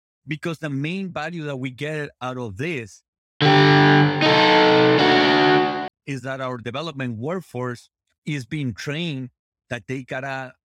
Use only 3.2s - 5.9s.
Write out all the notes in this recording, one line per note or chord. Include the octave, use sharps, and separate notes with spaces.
D3 G4
D#4 A4
D4 F#4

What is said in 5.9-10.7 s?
is that our development workforce is being trained that they gotta